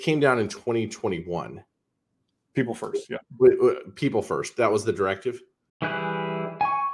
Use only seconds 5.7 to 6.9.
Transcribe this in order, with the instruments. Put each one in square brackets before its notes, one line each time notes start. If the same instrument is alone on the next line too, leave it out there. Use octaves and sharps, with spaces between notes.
[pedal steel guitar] E3 G3 E4 G#4 F#6
G#5 C#6